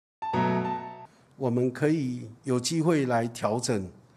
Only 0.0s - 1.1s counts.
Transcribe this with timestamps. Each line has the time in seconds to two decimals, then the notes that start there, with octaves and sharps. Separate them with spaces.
0.22 A5
0.33 B2 F#3 A3 A#5
0.65 A5